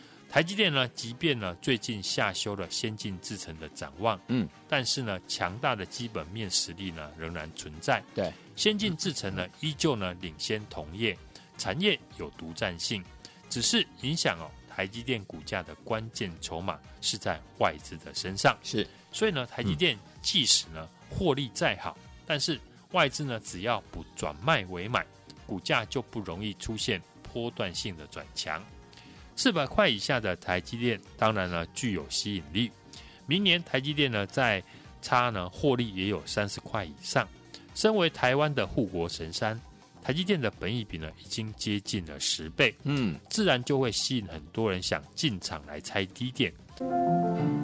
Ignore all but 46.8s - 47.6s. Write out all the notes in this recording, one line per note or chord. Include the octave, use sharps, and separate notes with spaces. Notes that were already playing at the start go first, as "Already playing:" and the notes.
Already playing: C4 F4
F4
F3
A3
D3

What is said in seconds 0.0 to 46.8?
台积电呢，即便呢最近下修了先进制程的展望，嗯，但是呢强大的基本面实力呢仍然存在。对，先进制程呢依旧呢领先同业，产业有独占性，只是影响哦台积电股价的关键筹码是在外资的身上。是，所以呢台积电即使呢获利再好，但是。外资呢，只要不转卖为买，股价就不容易出现波段性的转强。四百块以下的台积电，当然呢具有吸引力。明年台积电呢，在差呢获利也有三十块以上。身为台湾的护国神山，台积电的本益比呢已经接近了十倍，嗯，自然就会吸引很多人想进场来拆低点。